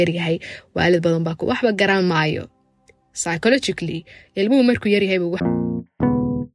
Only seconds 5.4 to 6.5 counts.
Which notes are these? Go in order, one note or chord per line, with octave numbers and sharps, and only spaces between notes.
F2 A#2
D#1 C#2 B3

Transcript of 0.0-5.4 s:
yaryahay waalid badan baa waxba garan maayo psychologically ilmuhu markuu yaryahay ugu